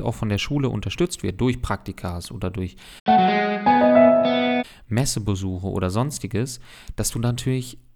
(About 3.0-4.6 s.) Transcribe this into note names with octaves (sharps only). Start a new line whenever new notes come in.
A3 F#5
F#3
G#3
B3 G#5
D#5
E5
B3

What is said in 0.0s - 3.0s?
auch von der Schule unterstützt wird, durch Praktikas oder durch